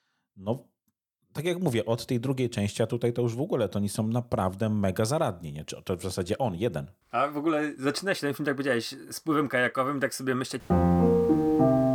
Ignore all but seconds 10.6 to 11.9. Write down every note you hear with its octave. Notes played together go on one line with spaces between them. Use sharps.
F2
A#3
D#3
C3